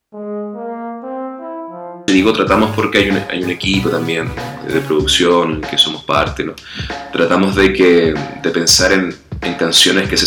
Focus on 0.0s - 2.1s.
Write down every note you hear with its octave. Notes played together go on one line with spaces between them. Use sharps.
G#3
A#3
C4
E4
F3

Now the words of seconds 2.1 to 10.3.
y digo tratamos porque hay un, hay un equipo también de producción que somos parte, ¿no? tratamos de, que, de pensar en, en canciones que se